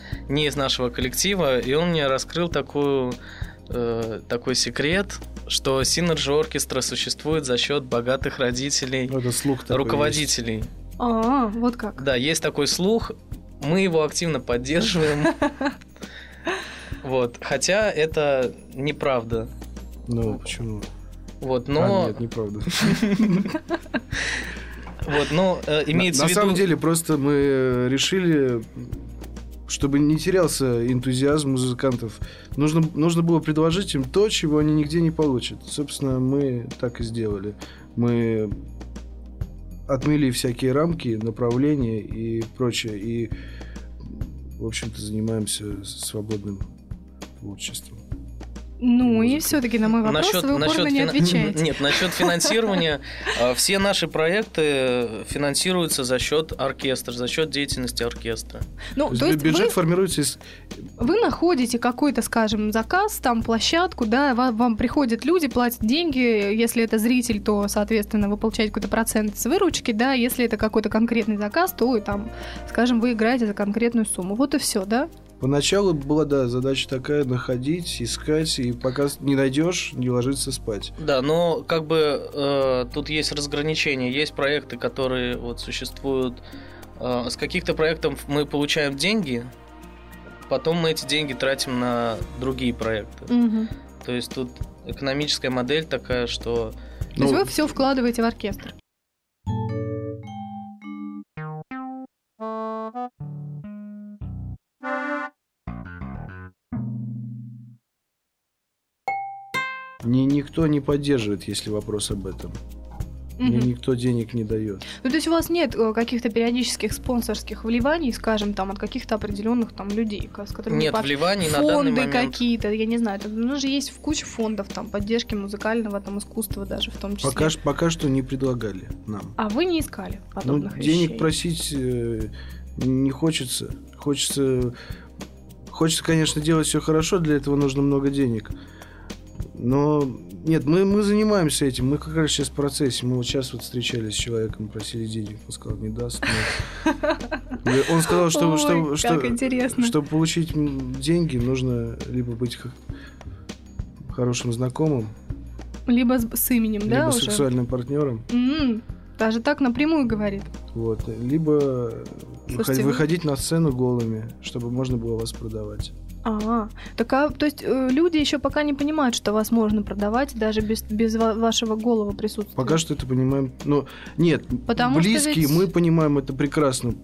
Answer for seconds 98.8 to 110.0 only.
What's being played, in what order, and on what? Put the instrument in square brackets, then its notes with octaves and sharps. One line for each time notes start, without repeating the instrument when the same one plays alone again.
[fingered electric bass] G2 A#2 G3 [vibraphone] A4 G#5 A5
[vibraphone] D4 A4 C#5
G#3 G5
G#3 D4
[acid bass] D#3
C4
[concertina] A3
B3
[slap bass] D3 F#3
G#3
B1 F#2
[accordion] C4 D4
[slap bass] A#1
F2
C2
D#1
F#2
[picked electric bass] B2 G#3 A#3 B3
[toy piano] G5
[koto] C5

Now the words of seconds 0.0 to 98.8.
не из нашего коллектива, и он мне раскрыл такую, э, такой секрет, что Synergy Orchestra существует за счет богатых родителей, Ну, это слух руководителей. А, вот как. Да, есть такой слух, мы его активно поддерживаем. Вот, хотя это неправда. Ну, почему? Вот, А, но, нет, неправда. вот, но э, имеется на, в на виду. самом деле, просто мы э, решили чтобы не терялся энтузиазм музыкантов, нужно, нужно было предложить им то, чего они нигде не получат. Собственно, мы так и сделали. Мы отмели всякие рамки, направления и прочее. И, в общем-то, занимаемся свободным творчеством. Ну и все-таки на мой вопрос Насчет- вы упорно насчет не фина- отвечаете. Нет, насчет финансирования. э, Все наши проекты финансируются за счет оркестра, за счет деятельности оркестра. Ну, То то есть бюджет вы, формируется из... вы находите какой-то, скажем, заказ, там площадку, да, ва- вам приходят люди, платят деньги, если это зритель, то, соответственно, вы получаете какой-то процент с выручки, да, если это какой-то конкретный заказ, то, и там, скажем, вы играете за конкретную сумму. Вот и все, да? Поначалу была, да, задача такая, находить, искать, и пока не найдешь, не ложиться спать. Да, но как бы э, тут есть разграничение. Есть проекты, которые вот существуют. э, с каких-то проектов мы получаем деньги, потом мы эти деньги тратим на другие проекты. Мгм. То есть тут экономическая модель такая, что То есть Ну, вы все вкладываете в оркестр.